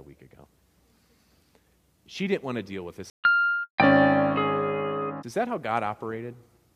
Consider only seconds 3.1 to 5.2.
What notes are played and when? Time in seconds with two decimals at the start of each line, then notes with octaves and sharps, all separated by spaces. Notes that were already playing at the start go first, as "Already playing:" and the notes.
3.25 F6
3.80 G#1 C#4 D5 G5
4.37 G#4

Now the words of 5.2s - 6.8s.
Is that how God operated?